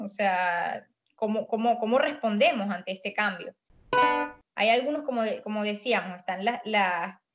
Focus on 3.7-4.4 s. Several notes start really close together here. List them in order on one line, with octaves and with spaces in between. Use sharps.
B4 B3 D4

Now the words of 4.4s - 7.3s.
Hay algunos, como, como decíamos, están las, las